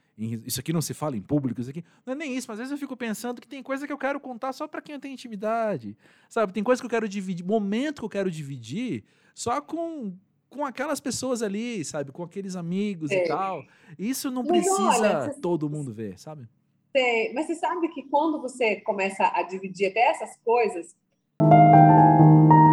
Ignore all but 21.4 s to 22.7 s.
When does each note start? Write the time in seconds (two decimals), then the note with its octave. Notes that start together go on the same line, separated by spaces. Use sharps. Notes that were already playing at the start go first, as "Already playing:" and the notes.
Already playing: D#3 G#3 E5 A5
21.51 F5
21.73 D#3 G5
21.89 A5
21.97 G#5
22.19 D#3
22.51 A#5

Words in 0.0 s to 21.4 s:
isso aqui não se fala em público, isso aqui. Não é nem isso, mas às vezes eu fico pensando que tem coisa que eu quero contar só para quem eu tenho intimidade. Sabe, tem coisa que eu quero dividir, momento que eu quero dividir só com com aquelas pessoas ali, sabe? Com aqueles amigos é. e tal. Isso não mas precisa olha, todo mundo ver, sabe? É, mas você sabe que quando você começa a dividir até essas coisas,